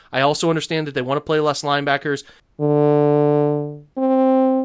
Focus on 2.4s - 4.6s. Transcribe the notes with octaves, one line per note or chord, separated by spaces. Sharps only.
D3
C4